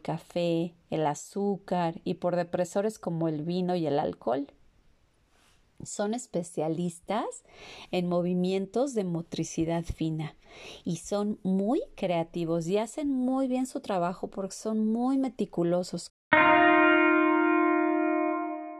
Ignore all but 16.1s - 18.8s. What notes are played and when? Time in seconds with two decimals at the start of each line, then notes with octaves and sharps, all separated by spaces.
16.33 D#4 F4